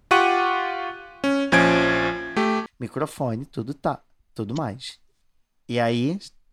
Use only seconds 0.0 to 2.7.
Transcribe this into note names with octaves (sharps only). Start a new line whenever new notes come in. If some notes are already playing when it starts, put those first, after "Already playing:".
F4 G4 F#5 C#6 F#6 D#7
C#4
A#1 F3 C#4 G#5 G#6 D7
A3 G4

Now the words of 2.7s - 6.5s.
Microfone, tudo tá. Tudo mais. E aí,